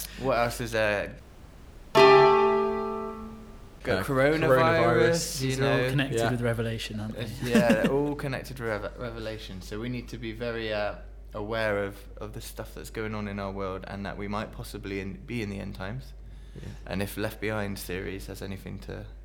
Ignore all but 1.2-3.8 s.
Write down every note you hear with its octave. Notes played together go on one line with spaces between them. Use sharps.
A3 G4 G#5